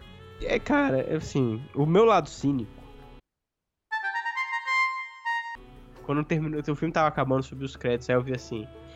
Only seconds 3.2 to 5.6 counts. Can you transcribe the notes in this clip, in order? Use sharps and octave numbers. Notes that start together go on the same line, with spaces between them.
A5
G5
A#5
A#5
C6
A#5
C6
A#5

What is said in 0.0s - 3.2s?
É, cara, é assim, o meu lado cínico,